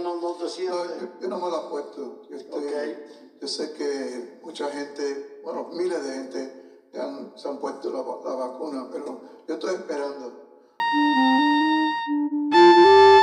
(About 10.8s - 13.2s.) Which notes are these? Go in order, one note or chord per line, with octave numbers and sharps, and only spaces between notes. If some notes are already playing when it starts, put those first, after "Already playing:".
Already playing: A#5
D4
C4
D4
D#4
D4
D4
F4 A5
F4
G4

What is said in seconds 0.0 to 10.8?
no, no te sientes? No, yo, no me la he puesto. Yo, sé que mucha gente, bueno, miles de gente se han puesto la, la vacuna, pero yo estoy esperando.